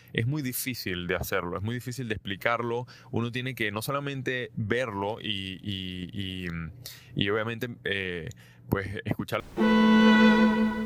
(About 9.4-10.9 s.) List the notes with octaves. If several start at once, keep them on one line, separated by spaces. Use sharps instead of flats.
A3 B4